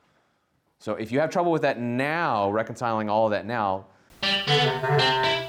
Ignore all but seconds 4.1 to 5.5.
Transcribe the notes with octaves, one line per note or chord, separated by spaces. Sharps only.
G3
D3 B3
D3
C3
C3
D3
C3 C4
E4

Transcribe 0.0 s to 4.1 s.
So if you have trouble with that now, reconciling all of that now,